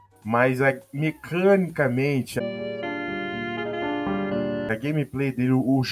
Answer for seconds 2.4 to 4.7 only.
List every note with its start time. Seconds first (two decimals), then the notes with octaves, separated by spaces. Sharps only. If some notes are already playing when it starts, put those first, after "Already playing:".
Already playing: A#2 G3 D5
2.58 G#4
2.83 D4 F4
3.08 G3
3.32 A#2
3.57 F4 G#4
3.65 D#4
3.73 F4
3.82 D4
4.06 G3
4.31 A#2 D4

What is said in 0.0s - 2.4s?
Mas a, mecanicamente,